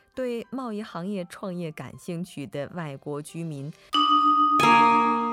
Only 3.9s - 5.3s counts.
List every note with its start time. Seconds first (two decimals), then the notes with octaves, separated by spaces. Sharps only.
3.93 D4 D#6
4.59 A#3 G#5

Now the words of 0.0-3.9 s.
对贸易行业创业感兴趣的外国居民。